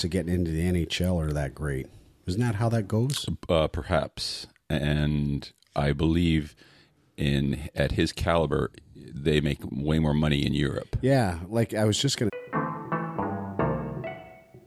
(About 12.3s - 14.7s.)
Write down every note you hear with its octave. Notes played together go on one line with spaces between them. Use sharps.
B4
D3 E3 A3 C4
E3 A3 A4
G2 G#3
C2 D#3 F3 A#3 A4 A#5
E5 F#5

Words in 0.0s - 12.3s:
of getting into the NHL are that great. Isn't that how that goes? uh, perhaps, and I believe in at his caliber, they make way more money in Europe. Yeah, like I was just going